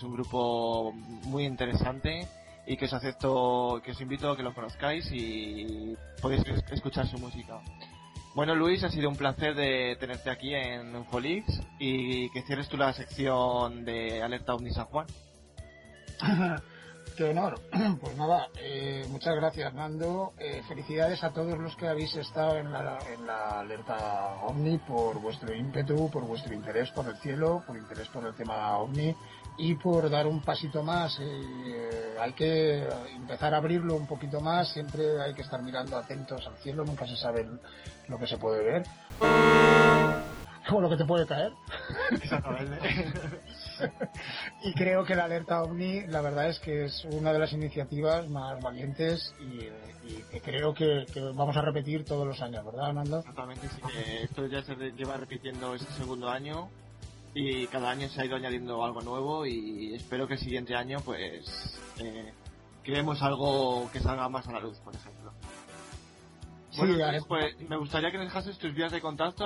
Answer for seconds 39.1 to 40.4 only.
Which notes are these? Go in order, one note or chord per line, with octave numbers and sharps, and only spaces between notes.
D#2 D#3 A3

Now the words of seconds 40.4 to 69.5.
o lo que te puede caer. y creo que la alerta OVNI, la verdad es que es una de las iniciativas más valientes y, que creo que, vamos a repetir todos los años, ¿verdad, Nando? Exactamente, sí que esto ya se lleva repitiendo este segundo año y cada año se ha ido añadiendo algo nuevo y espero que el siguiente año pues eh, creemos algo que salga más a la luz, por ejemplo. Sí, Bueno, a- Luis, pues me gustaría que nos dejases tus vías de contacto